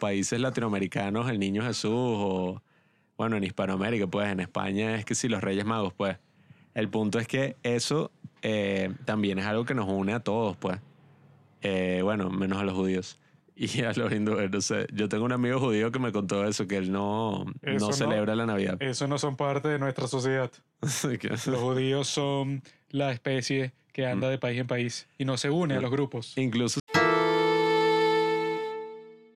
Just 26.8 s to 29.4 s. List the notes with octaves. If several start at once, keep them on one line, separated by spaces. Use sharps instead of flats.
E3 A#3 F4 A4 E5